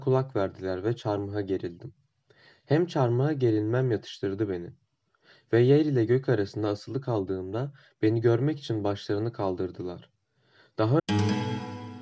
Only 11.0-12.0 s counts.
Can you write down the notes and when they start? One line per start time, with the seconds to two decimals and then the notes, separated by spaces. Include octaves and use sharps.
11.09 G#2
11.19 A2
11.29 B2